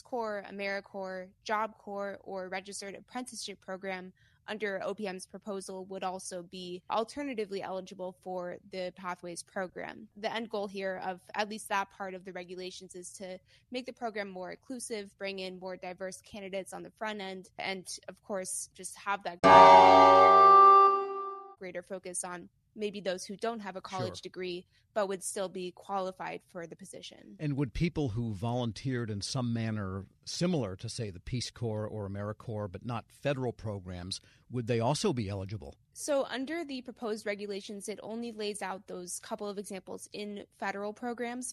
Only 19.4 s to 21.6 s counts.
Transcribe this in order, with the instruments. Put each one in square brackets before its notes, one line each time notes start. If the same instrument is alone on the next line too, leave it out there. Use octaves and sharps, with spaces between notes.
[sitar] F#2 [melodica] G4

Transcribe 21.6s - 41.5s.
greater focus on maybe those who don't have a college sure. degree but would still be qualified for the position. And would people who volunteered in some manner similar to say the Peace Corps or AmeriCorps but not federal programs would they also be eligible? So, under the proposed regulations, it only lays out those couple of examples in federal programs,